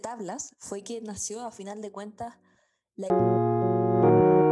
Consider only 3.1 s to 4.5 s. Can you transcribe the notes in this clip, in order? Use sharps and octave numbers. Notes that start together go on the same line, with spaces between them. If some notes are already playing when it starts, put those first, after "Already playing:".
Already playing: F#3 F4 G#4
A#2
F#3
D#3 F#4 A#4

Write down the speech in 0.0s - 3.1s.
tablas fue que nació a final de cuentas la